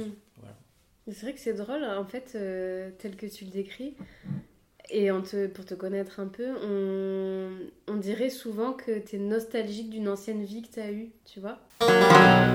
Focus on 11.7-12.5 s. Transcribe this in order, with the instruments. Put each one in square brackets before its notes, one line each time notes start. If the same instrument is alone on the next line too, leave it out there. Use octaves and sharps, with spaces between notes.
[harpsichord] A#3
[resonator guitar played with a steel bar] F#3
[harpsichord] G3
[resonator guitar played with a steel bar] F3
F#3
[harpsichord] B1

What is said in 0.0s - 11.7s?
Mm. Voilà. C'est vrai que c'est drôle, en fait, euh, tel que tu le décris. Et on te- pour te connaître un peu, on, on dirait souvent que tu es nostalgique d'une ancienne vie que tu as eue, tu vois?